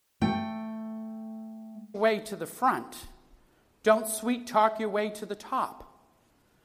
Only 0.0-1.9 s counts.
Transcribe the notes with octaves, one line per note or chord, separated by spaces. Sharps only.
A3 G5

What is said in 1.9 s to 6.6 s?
way to the front. Don't sweet talk your way to the top.